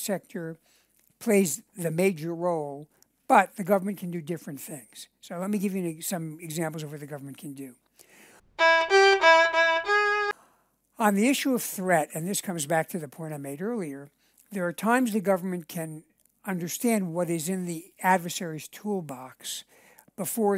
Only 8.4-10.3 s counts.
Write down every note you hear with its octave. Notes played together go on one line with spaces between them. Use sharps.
E4
G4
E4
E4
G#4